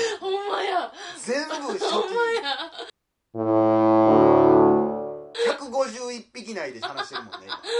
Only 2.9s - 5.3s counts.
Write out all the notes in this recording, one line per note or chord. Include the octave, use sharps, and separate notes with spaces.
A2
D2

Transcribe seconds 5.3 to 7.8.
151匹内で話してるもんね今。